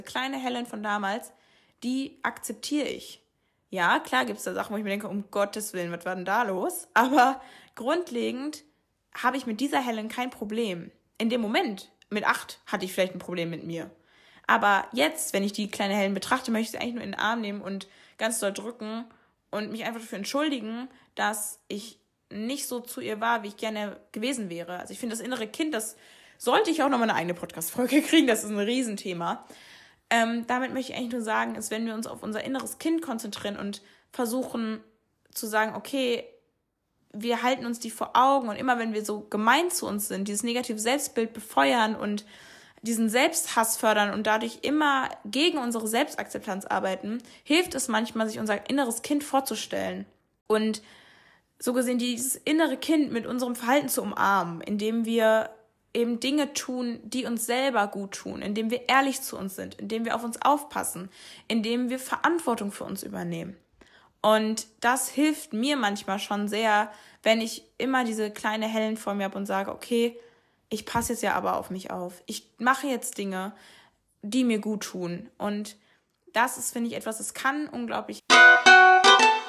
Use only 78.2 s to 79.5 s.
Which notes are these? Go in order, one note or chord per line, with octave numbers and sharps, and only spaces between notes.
F4 B4 D#5 F#5
F#4 F#5 G5 C#6
G4 B4 C5
A4 A5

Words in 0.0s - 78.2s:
kleine Helen von damals, die akzeptiere ich. Ja, klar gibt es da Sachen, wo ich mir denke, um Gottes Willen, was war denn da los? Aber grundlegend habe ich mit dieser Helen kein Problem. In dem Moment, mit acht, hatte ich vielleicht ein Problem mit mir. Aber jetzt, wenn ich die kleine Helen betrachte, möchte ich sie eigentlich nur in den Arm nehmen und ganz doll drücken und mich einfach dafür entschuldigen, dass ich nicht so zu ihr war, wie ich gerne gewesen wäre. Also ich finde, das innere Kind, das sollte ich auch nochmal eine eigene Podcast-Folge kriegen. Das ist ein Riesenthema. Ähm, damit möchte ich eigentlich nur sagen, ist, wenn wir uns auf unser inneres Kind konzentrieren und versuchen zu sagen, okay, wir halten uns die vor Augen und immer wenn wir so gemein zu uns sind, dieses negative Selbstbild befeuern und diesen Selbsthass fördern und dadurch immer gegen unsere Selbstakzeptanz arbeiten, hilft es manchmal, sich unser inneres Kind vorzustellen und so gesehen dieses innere Kind mit unserem Verhalten zu umarmen, indem wir eben Dinge tun, die uns selber gut tun, indem wir ehrlich zu uns sind, indem wir auf uns aufpassen, indem wir Verantwortung für uns übernehmen. Und das hilft mir manchmal schon sehr, wenn ich immer diese kleine Helen vor mir habe und sage, okay, ich passe jetzt ja aber auf mich auf. Ich mache jetzt Dinge, die mir gut tun. Und das ist, finde ich, etwas, das kann unglaublich